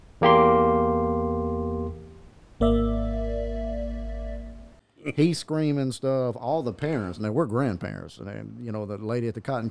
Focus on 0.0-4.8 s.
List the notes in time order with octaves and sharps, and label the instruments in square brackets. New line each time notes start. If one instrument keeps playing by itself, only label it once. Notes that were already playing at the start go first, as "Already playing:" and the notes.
[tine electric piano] E2 A#3 G4 C6
[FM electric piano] G#1 A#3 D5 E5